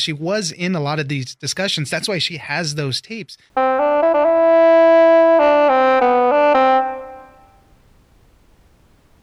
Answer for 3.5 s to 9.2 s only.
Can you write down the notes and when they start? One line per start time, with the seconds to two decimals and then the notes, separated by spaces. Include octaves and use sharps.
3.57 C4
3.79 D4
4.03 E4
4.14 D4
4.25 E4
5.39 D4
5.69 C4
6.01 B3
6.32 D4
6.54 C4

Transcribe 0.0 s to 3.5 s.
She was in a lot of these discussions. That's why she has those tapes.